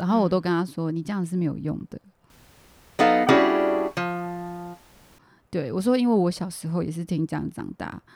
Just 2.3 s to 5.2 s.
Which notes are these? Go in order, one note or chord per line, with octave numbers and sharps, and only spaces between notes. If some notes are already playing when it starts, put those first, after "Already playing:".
F#3 B3 D#4 A4 F5
G3 C#4 D4 E4 F#4 G#4
F3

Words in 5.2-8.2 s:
对我说，因为我小时候也是听这样长大，